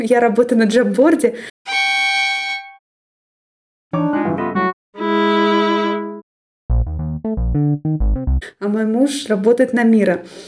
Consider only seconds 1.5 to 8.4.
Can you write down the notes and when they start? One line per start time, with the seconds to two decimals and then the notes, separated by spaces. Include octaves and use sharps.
1.67 G5 C#6
3.93 E3 D4 D#4 C#5 D6
4.13 G#3 D#4 F4 F#6
4.25 G2 C#3 E3
4.38 B3 F4 A4 D#5 E5
4.55 F#3 G3 A3 E4 F#4
4.99 G#3 E4
6.70 A#1
6.86 D#2
6.99 D#2
7.24 A3
7.37 A#1
7.55 D3
7.85 D#3
8.00 G#1
8.15 C3
8.27 C2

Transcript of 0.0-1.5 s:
Я работаю на Jamboard е,